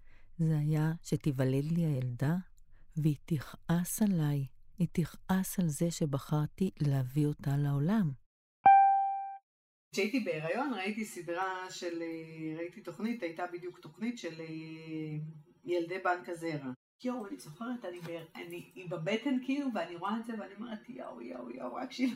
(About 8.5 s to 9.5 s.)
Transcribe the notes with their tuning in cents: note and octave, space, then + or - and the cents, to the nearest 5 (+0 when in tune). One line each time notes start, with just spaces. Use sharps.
G5 +5